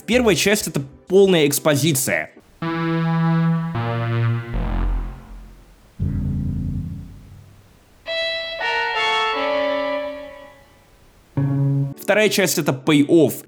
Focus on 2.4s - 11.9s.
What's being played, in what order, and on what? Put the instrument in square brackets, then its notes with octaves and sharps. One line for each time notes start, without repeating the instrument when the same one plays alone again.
[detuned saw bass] E3
A#2
F1
[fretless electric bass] F#1 E2 G2 C#3
[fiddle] E5
[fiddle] A#4 [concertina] F#5 A5 A#5
[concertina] A4 A5 [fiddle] F5 C#6
[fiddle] C#4 D5 [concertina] B5
[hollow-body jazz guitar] C#3